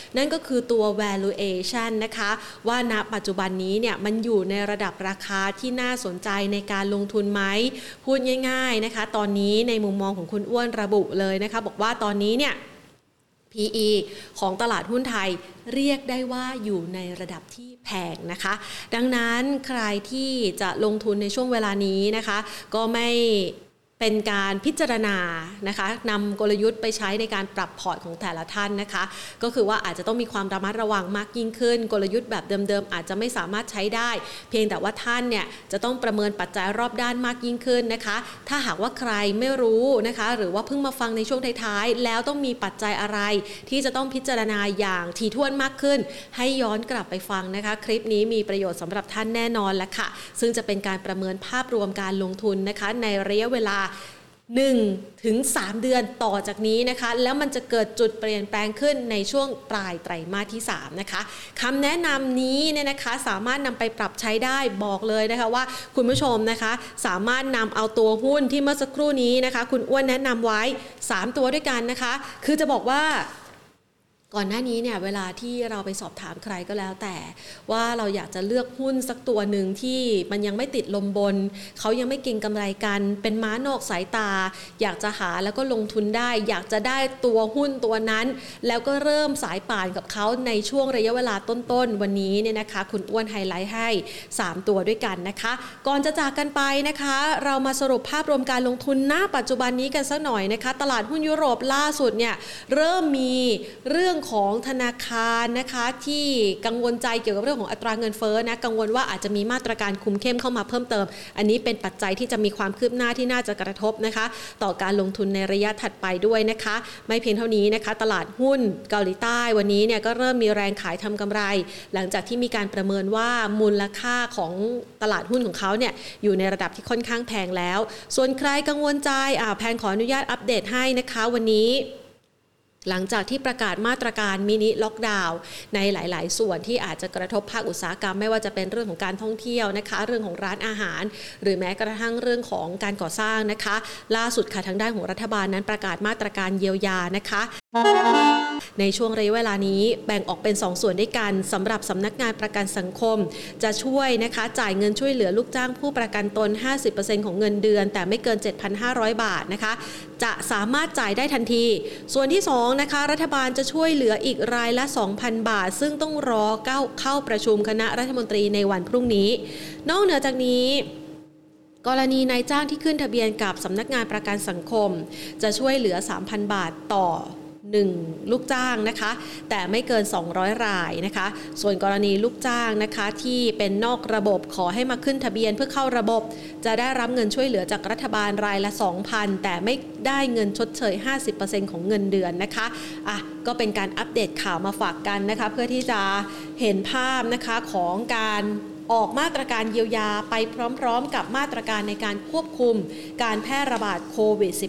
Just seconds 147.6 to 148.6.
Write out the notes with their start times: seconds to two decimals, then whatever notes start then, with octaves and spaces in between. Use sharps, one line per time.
147.74 A#3
147.84 G#4
147.93 F#4
148.03 A#3
148.13 D4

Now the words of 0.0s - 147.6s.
นั่นก็คือตัว valuation นะคะ ว่าณปัจจุบันนี้เนี่ยมันอยู่ในระดับราคาที่น่าสนใจในการลงทุนไหมพูดง่าย ๆนะคะ ตอนนี้ในมุมมองของคุณอ้วนระบุเลยนะคะ บอกว่าตอนนี้เนี่ย PE ของตลาดหุ้นไทยเรียกได้ว่าอยู่ในระดับที่แพงนะคะดังนั้นใครที่จะลงทุนในช่วงเวลานี้นะคะก็ไม่เป็นการพิจารณานะคะนำกลยุทธ์ไปใช้ในการปรับพอร์ตของแต่ละท่านนะคะก็คือว่าอาจจะต้องมีความระมัดระวังมากยิ่งขึ้น กลยุทธ์แบบเดิมๆอาจจะไม่สามารถใช้ได้เพียงแต่ว่าท่านเนี่ยจะต้องประเมินปัจจัยรอบด้านมากยิ่งขึ้นนะคะถ้าหากว่าใครไม่รู้นะคะ หรือว่าเพิ่งมาฟังในช่วงท้ายๆแล้วต้องมีปัจจัยอะไรที่จะต้องพิจารณาอย่างถี่ถ้วนมากขึ้นให้ย้อนกลับไปฟังนะคะ คลิปนี้มีประโยชน์สำหรับท่านแน่นอนและค่ะ ซึ่งจะเป็นการประเมินภาพรวมการลงทุนนะคะ ในระยะเวลา1ถึง3เดือนต่อจากนี้นะคะ แล้วมันจะเกิดจุดเปลี่ยนแปลงขึ้นในช่วงปลายไตรมาสที่3นะคะ คำแนะนำนี้เนี่ยนะคะสามารถนำไปปรับใช้ได้บอกเลยนะคะว่าคุณผู้ชมนะคะสามารถนำเอาตัวหุ้นที่เมื่อสักครู่นี้นะคะ คุณอ้วนแนะนำไว้ 3 ตัวด้วยกันนะคะ คือจะบอกว่าก่อนหน้านี้เนี่ยเวลาที่เราไปสอบถามใครก็แล้วแต่ว่าเราอยากจะเลือกหุ้นสักตัวหนึ่งที่มันยังไม่ติดลมบนเขายังไม่เก่งกำไรกัน เป็นม้านอกสายตาอยากจะหาแล้วก็ลงทุนได้ อยากจะได้ตัวหุ้นตัวนั้นแล้วก็เริ่มสายป่านกับเขาในช่วงระยะเวลาต้นๆ วันนี้เนี่ยนะคะ คุณอ้วนไฮไลท์ให้ 3 ตัวด้วยกันนะคะ ก่อนจะจากกันไปนะคะ เรามาสรุปภาพรวมการลงทุนหน้าปัจจุบันนี้กันสักหน่อยนะคะ ตลาดหุ้นยุโรปล่าสุดเนี่ยเริ่มมีเรื่องของธนาคารนะคะที่กังวลใจเกี่ยวกับเรื่องของอัตราเงินเฟ้อนะกังวลว่าอาจจะมีมาตรการคุมเข้มเข้ามาเพิ่มเติมอันนี้เป็นปัจจัยที่จะมีความคืบหน้าที่น่าจะกระทบนะคะต่อการลงทุนในระยะถัดไปด้วยนะคะไม่เพียงเท่านี้นะคะ ตลาดหุ้นเกาหลีใต้วันนี้เนี่ยก็เริ่มมีแรงขายทำกำไรหลังจากที่มีการประเมินว่ามูลค่าของตลาดหุ้นของเขาเนี่ยอยู่ในระดับที่ค่อนข้างแพงแล้วส่วนใครกังวลใจอ่าแพงขออนุญาตอัปเดตให้นะคะวันนี้หลังจากที่ประกาศมาตรการมินิล็อกดาวน์ในหลาย ๆ ส่วนที่อาจจะกระทบภาคอุตสาหกรรม ไม่ว่าจะเป็นเรื่องของการท่องเที่ยวนะคะ เรื่องของร้านอาหารหรือแม้กระทั่งเรื่องของการก่อสร้างนะคะล่าสุดค่ะทางด้านของรัฐบาลนั้นประกาศมาตรการเยียวยานะคะ